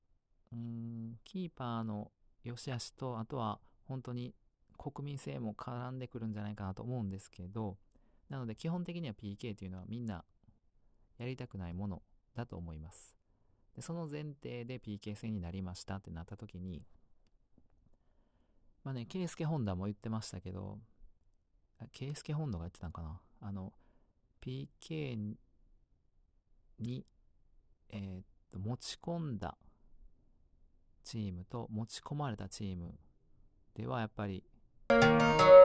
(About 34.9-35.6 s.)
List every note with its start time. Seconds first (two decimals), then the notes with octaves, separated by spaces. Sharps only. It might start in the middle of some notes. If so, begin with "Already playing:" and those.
Already playing: A#3 A#4 C#5
35.02 D#3
35.20 D#4
35.39 F#3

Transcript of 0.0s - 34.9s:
うーん、キーパーの良し悪しと、あとは本当に国民性も絡んでくるんじゃないかなと思うんですけど、なので基本的には PK というのはみんな やりたくないものだと思います。でその前提で PK 戦になりましたってなった時に、まあね、ケイスケホンダも言ってましたけど、ケイスケホンダが言ってたんかな？あの、PK に、えーっと、持ち込んだチームと持ち込まれたチームではやっぱり、